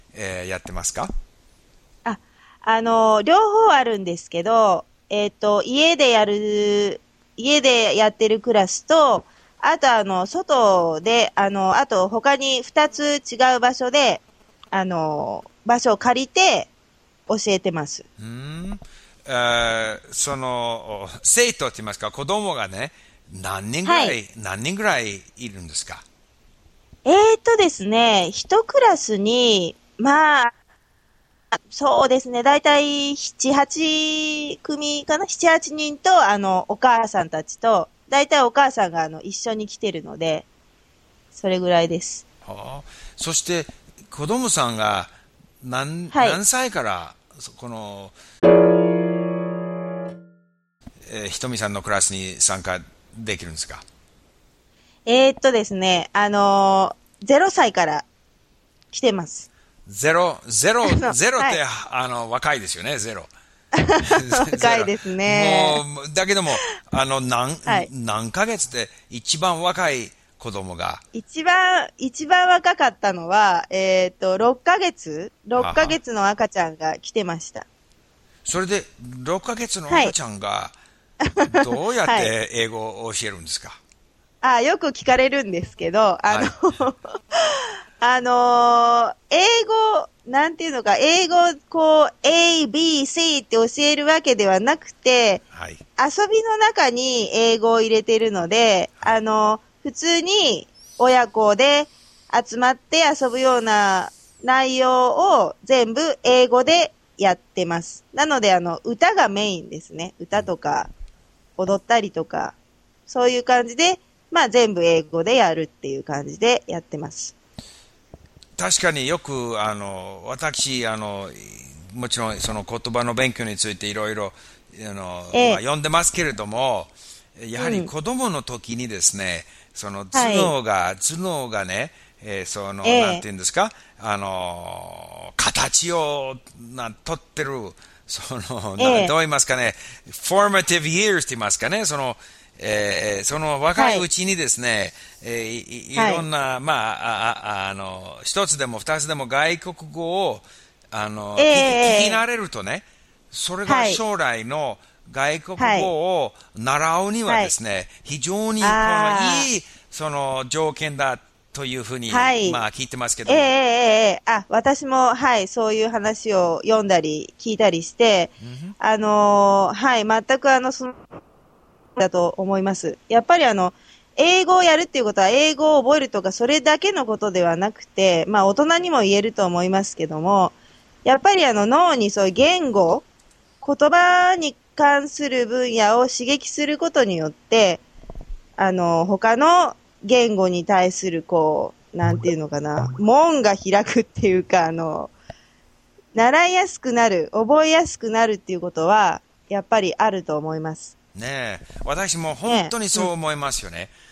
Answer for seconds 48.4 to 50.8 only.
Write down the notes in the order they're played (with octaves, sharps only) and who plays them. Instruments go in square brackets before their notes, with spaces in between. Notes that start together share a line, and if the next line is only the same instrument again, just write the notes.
[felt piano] F3 E4 G#4 A#4 C#5 D5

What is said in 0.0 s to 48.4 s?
えーやってますか？あ、あの、両方あるんですけど、えっ、と、家でやる、家でやってるクラスと、あとあの、外で、あの、あと他に二つ違う場所で、あの、場所を借りて教えてます。うーん。えーその、生徒って言いますか、子供がね、何人ぐらい、はい何人ぐらいいるんですか？えーとですね、一クラスに、まあ、そうですね、だいたい七、八組かな？七、八人と、あの、お母さんたちと、だいたいお母さんが、あの、一緒に来てるので、それぐらいです。はあ。そして、子供さんが何,、はい。何歳から、そこの、